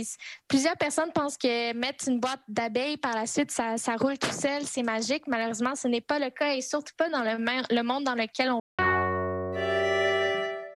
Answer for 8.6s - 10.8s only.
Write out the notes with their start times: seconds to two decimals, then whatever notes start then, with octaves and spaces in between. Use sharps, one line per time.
8.79 F#2 F#4
9.54 G4 D5 E5